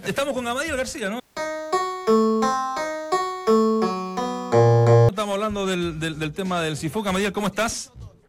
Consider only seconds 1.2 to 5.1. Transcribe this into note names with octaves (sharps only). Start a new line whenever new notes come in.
D#4
F#4
A3
C4
D#4
F#4
A3
F#3
B3
A#2
A#2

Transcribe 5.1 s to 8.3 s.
Estamos hablando del, del, del tema del CIFUC. Gamadiel, ¿cómo estás?